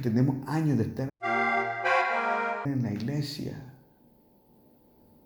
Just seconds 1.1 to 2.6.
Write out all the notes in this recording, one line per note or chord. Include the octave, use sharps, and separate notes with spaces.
A#2 G4 F5
F#4 C5 F5 G5 G#5 B5
G#3 A#3 A#4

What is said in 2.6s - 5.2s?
en la iglesia.